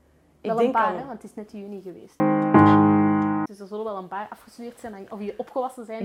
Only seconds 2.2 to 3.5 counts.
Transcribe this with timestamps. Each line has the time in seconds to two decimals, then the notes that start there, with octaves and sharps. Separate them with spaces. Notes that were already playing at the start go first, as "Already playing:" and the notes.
Already playing: D#3 G#3 C4
2.54 G#2 D#3 G#3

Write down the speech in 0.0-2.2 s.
Ik Wel denk een paar, aan... hè, want het is net juni geweest.